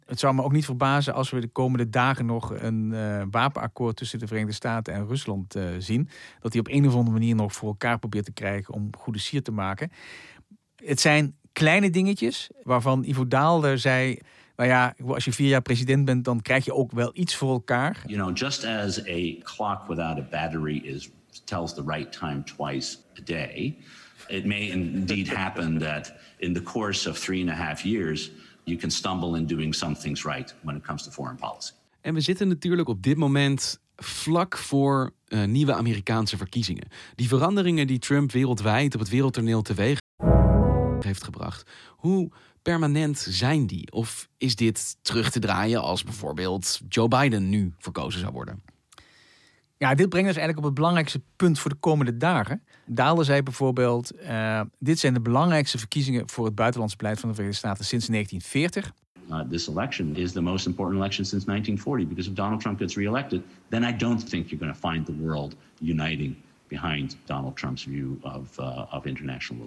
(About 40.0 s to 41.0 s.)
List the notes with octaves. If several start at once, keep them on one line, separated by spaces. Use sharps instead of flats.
B1 G2 C#3 E3 G#3
C#2 B3